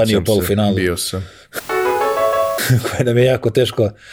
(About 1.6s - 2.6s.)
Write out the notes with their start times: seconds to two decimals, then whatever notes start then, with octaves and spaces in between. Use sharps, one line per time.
1.69 F#4 A4
1.85 G#4 B4
2.01 A4 C#5
2.17 C#5 E5
2.33 C#5 E5